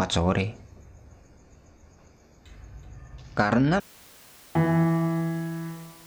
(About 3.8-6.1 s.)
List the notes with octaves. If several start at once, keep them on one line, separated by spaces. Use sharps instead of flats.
E3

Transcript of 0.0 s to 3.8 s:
4 sore. Karena